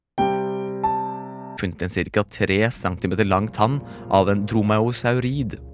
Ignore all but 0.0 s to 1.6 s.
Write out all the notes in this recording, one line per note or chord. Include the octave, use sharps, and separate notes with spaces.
C3 G3 C4 G5
A5